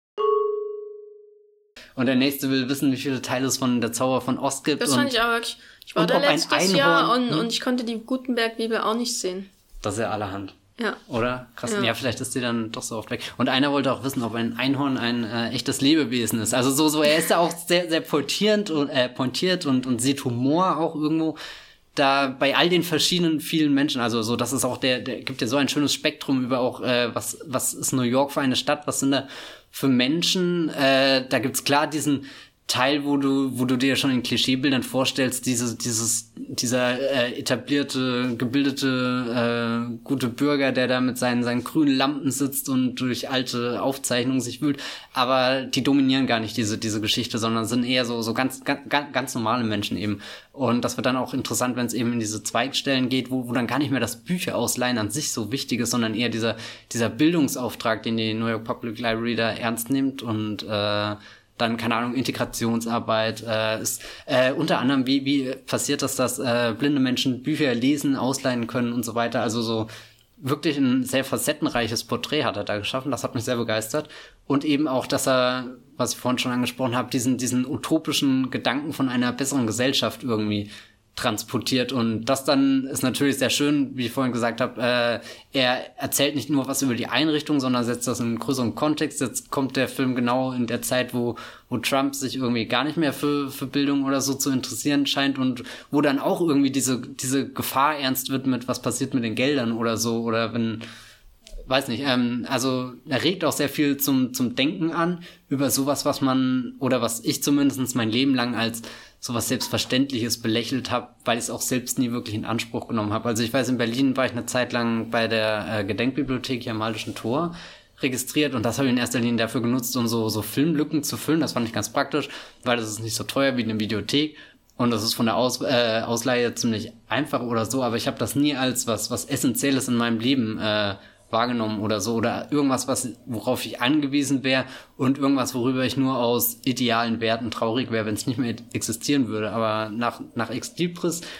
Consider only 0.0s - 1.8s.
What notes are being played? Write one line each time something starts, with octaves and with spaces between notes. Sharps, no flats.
G#4 A4 C#6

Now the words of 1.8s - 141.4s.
und der nächste will wissen, wie viele Teile es von der Zauber von Ost gibt. Das fand ich auch wirklich. Ich war da letztes Jahr und, hm? und ich konnte die Gutenberg-Bibel auch nicht sehen. Das ist ja allerhand. Ja. Oder? Krass. Ja. ja. vielleicht ist die dann doch so oft weg. Und einer wollte auch wissen, ob ein Einhorn ein äh, echtes Lebewesen ist. Also so, so, er ist ja auch sehr, sehr pointierend und, äh, pointiert und, und sieht Humor auch irgendwo da bei all den verschiedenen vielen Menschen, also so, das ist auch der, der gibt ja so ein schönes Spektrum über auch, äh, was, was ist New York für eine Stadt, was sind da für Menschen, äh, da gibt's klar diesen, Teil, wo du, wo du dir schon in Klischeebildern vorstellst, dieses, dieses, dieser äh, etablierte, gebildete, äh, gute Bürger, der da mit seinen, seinen grünen Lampen sitzt und durch alte Aufzeichnungen sich wühlt. Aber die dominieren gar nicht diese, diese Geschichte, sondern sind eher so, so ganz, ganz, ganz normale Menschen eben. Und das wird dann auch interessant, wenn es eben in diese Zweigstellen geht, wo, wo dann gar nicht mehr das Bücherausleihen an sich so wichtig ist, sondern eher dieser, dieser Bildungsauftrag, den die New York Public Library da ernst nimmt und äh, dann, keine Ahnung, Integrationsarbeit. Äh, ist, äh, unter anderem, wie, wie passiert das, dass äh, blinde Menschen Bücher lesen, ausleihen können und so weiter. Also so wirklich ein sehr facettenreiches Porträt hat er da geschaffen. Das hat mich sehr begeistert. Und eben auch, dass er, was ich vorhin schon angesprochen habe, diesen, diesen utopischen Gedanken von einer besseren Gesellschaft irgendwie transportiert und das dann ist natürlich sehr schön, wie ich vorhin gesagt habe, äh, er erzählt nicht nur was über die Einrichtung, sondern setzt das in einen größeren Kontext. Jetzt kommt der Film genau in der Zeit, wo, wo Trump sich irgendwie gar nicht mehr für, für Bildung oder so zu interessieren scheint und wo dann auch irgendwie diese, diese Gefahr ernst wird mit, was passiert mit den Geldern oder so oder wenn, weiß nicht, ähm, also er regt auch sehr viel zum, zum Denken an über sowas, was man, oder was ich zumindest mein Leben lang als sowas Selbstverständliches belächelt habe, weil ich es auch selbst nie wirklich in Anspruch genommen habe. Also ich weiß, in Berlin war ich eine Zeit lang bei der äh, Gedenkbibliothek hier am Malischen Tor registriert und das habe ich in erster Linie dafür genutzt, um so, so Filmlücken zu füllen. Das fand ich ganz praktisch, weil das ist nicht so teuer wie eine Videothek und das ist von der Aus, äh, Ausleihe ziemlich einfach oder so, aber ich habe das nie als was, was Essentielles in meinem Leben äh, wahrgenommen oder so oder irgendwas, was, worauf ich angewiesen wäre und irgendwas, worüber ich nur aus idealen Werten traurig wäre, wenn es nicht mehr existieren würde. Aber nach, nach Ex Libris,